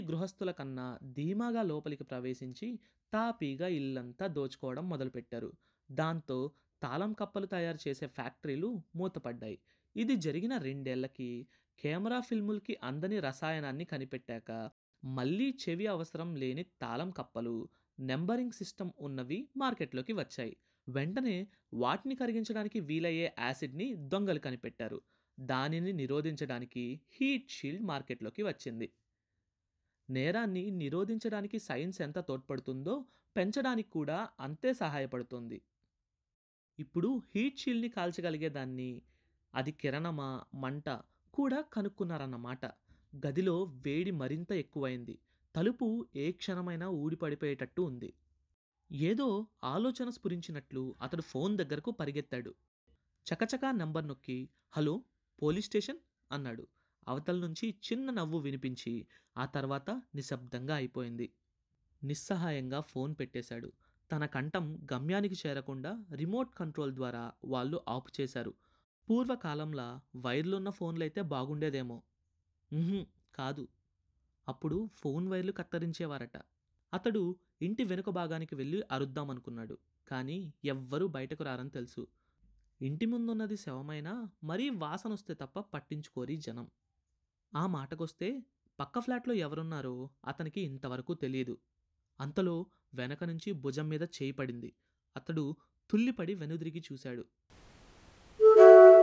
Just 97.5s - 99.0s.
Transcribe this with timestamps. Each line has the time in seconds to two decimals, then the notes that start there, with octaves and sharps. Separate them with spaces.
98.41 A4
98.58 F#4 E5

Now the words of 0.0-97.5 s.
గృహస్థుల కన్నా ధీమాగా లోపలికి ప్రవేశించి తాపీగా ఇల్లంతా దోచుకోవడం మొదలుపెట్టారు. దాంతో తాళం కప్పలు తయారు చేసే ఫ్యాక్టరీలు మూతపడ్డాయి. ఇది జరిగిన రెండేళ్ళకి కెమెరా ఫిల్ములకి అందని రసాయనాన్ని కనిపెట్టాక మళ్ళీ చెవి అవసరం లేని తాళం కప్పలు నెంబరింగ్ సిస్టమ్ ఉన్నవి మార్కెట్లోకి వచ్చాయి. వెంటనే వాటిని కరిగించడానికి వీలయ్యే యాసిడ్ని దొంగలు కనిపెట్టారు. దానిని నిరోధించడానికి హీట్ షీల్డ్ మార్కెట్లోకి వచ్చింది. నేరాన్ని నిరోధించడానికి సైన్స్ ఎంత తోడ్పడుతుందో పెంచడానికి కూడా అంతే సహాయపడుతుంది. ఇప్పుడు హీట్ షీల్డ్ని కాల్చగలిగేదాన్ని అది కిరణమా మంట కూడా కనుక్కున్నారన్నమాట. గదిలో వేడి మరింత ఎక్కువైంది. తలుపు ఏ క్షణమైనా ఊడిపడిపోయేటట్టు ఉంది. ఏదో ఆలోచన స్ఫురించినట్లు అతడు ఫోన్ దగ్గరకు పరిగెత్తాడు. చకచకా నంబర్ నొక్కి హలో పోలీస్ స్టేషన్? అన్నాడు. అవతల నుంచి చిన్న నవ్వు వినిపించి ఆ తర్వాత నిశ్శబ్దంగా అయిపోయింది. నిస్సహాయంగా ఫోన్ పెట్టేశాడు. తన కంఠం గమ్యానికి చేరకుండా రిమోట్ కంట్రోల్ ద్వారా వాళ్ళు ఆపు చేశారు. పూర్వకాలంలా వైర్లున్న ఫోన్లయితే బాగుండేదేమో. కాదు. అప్పుడు ఫోన్ వైర్లు కత్తిరించేవారట. అతడు ఇంటి వెనుక భాగానికి వెళ్ళి అరుద్దామనుకున్నాడు. కానీ ఎవ్వరూ బయటకు రారని తెలుసు. ఇంటి ముందున్నది శవమైనా మరీ వాసనొస్తే తప్ప పట్టించుకోరి జనం. ఆ మాటకొస్తే పక్క ఫ్లాట్లో ఎవరున్నారో అతనికి ఇంతవరకు తెలియదు అంతలో వెనక నుంచి భుజం మీద చేయి పడింది. అతడు తుల్లిపడి వెనుదిరిగి చూశాడు.